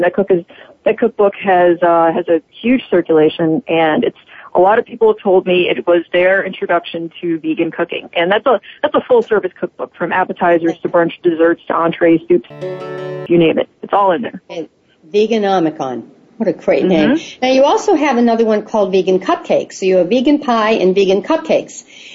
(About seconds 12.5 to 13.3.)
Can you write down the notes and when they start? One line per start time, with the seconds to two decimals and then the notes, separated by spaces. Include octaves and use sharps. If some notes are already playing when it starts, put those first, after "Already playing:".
Already playing: D3 A3
12.61 F#3 A4
12.80 D3 A4
12.98 D3